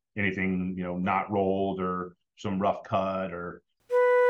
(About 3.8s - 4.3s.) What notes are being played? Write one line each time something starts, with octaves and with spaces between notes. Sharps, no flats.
B4